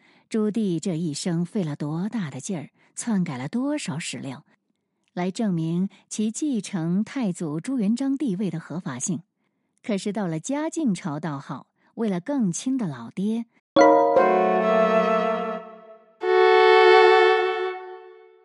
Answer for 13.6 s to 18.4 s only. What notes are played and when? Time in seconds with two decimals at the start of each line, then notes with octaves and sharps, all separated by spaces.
13.76 D#4 A#4 C#5 F5 B5
14.16 F#3 A3 F#4 C5
14.64 A#3 E5
16.26 F#4 A4